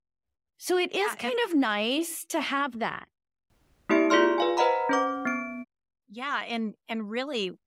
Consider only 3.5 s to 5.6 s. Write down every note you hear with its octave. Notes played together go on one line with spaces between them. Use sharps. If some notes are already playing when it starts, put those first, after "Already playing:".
A3 B3 E4 G4 E5 D7
F4 G#4 D5 C6 F6
B4 F5 G#5
B4 C5 D#5 F#5 A#5 B5
C#4 C5 D6
B3 D7